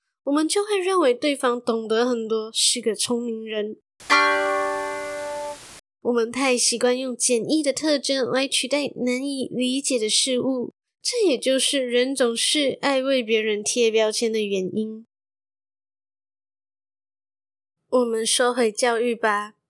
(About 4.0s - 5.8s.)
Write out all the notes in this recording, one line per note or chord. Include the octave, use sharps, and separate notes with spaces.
D4 G4 C#6 F6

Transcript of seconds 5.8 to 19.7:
我们太习惯用简易的特征来取代难以理解的事物，这也就是人总是爱为别人贴标签的原因。我们说回教育吧，